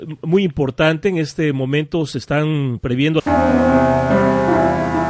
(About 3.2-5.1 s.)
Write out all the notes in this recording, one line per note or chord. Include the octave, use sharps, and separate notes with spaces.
E2 D4
C4
B3
C4
C3
G3 C4
F4
E2 E4
E4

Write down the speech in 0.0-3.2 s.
muy importante en este momento, se están previendo